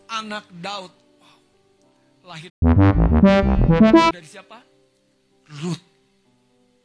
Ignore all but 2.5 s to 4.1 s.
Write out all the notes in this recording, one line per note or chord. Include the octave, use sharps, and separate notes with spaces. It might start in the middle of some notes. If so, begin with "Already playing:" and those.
E2
G2
A1
D#2
G3
C2
E1
E3
A3
E4